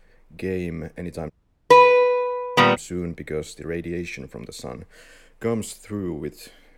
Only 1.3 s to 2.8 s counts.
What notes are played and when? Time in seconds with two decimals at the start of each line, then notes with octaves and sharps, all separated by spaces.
1.70 B4
2.57 A#2 G3 B3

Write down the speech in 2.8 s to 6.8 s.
soon because the radiation from the sun comes through with